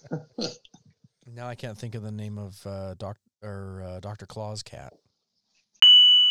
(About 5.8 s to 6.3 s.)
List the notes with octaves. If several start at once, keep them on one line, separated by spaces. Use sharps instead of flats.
F#7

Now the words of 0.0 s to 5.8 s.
Now I can't think of the name of uh, Doc or uh, Doctor Claw's cat